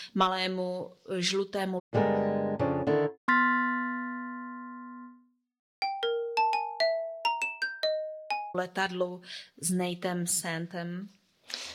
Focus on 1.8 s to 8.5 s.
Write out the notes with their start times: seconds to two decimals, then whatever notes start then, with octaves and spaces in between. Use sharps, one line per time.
1.93 G2 D3 G3 G#3 B3 A#4
2.59 F2 C#3 C#4 D4
2.87 D3 D#3 E4
3.28 B3 C6 F6 A6 B6
5.82 G5
6.03 A#4
6.37 A5
6.53 G#5
6.80 E5
7.25 A#5
7.42 E7
7.62 G6
7.83 D#5
8.30 G#5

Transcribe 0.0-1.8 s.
malému žlutému